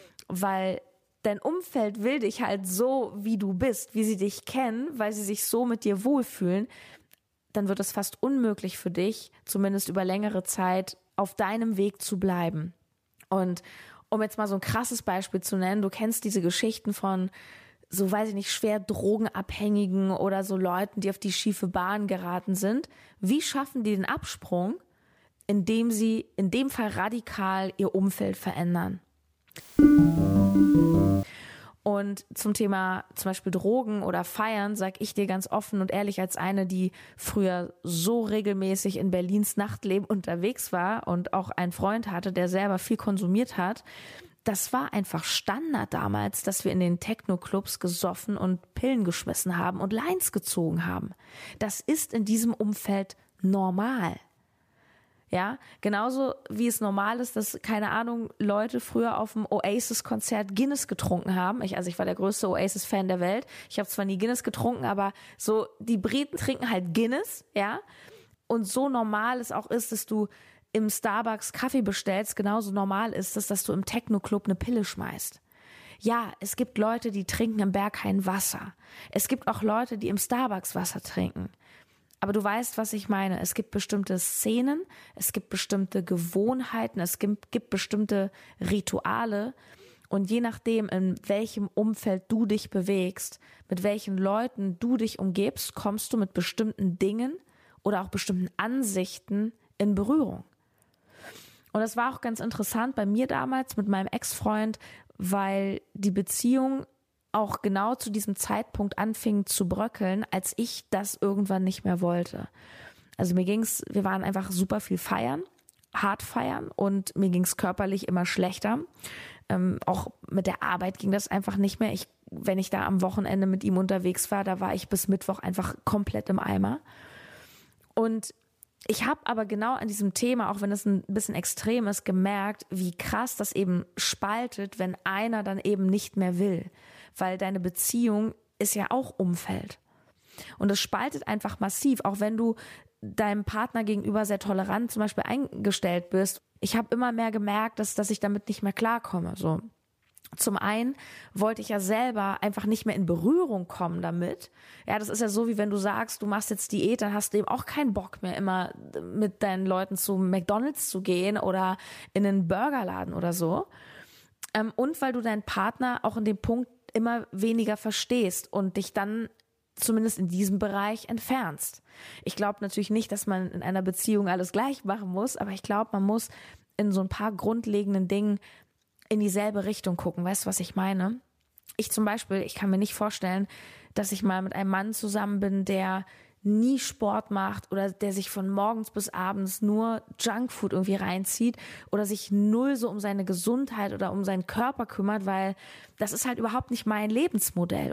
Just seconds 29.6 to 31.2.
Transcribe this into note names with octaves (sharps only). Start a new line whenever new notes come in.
D4
E3
G2
G3
D4
E3
G2